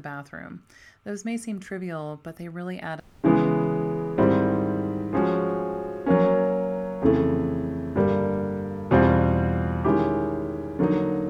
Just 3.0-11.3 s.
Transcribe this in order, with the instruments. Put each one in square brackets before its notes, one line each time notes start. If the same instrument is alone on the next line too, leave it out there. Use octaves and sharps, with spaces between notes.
[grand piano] C#3 E3 G#3 B3
G#2 D#3 G3 C4 E4
F3 G#3 C#4 F#4
F#3 A#3 C#4
F2 C#3 E3 A3
G2 D3 G3 A#3
E2 B2 G3 C4 F4
D#3 G#3 C#4 E4 G4
D3 F#3 A#3 D#4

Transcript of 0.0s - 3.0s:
bathroom. Those may seem trivial, but they really add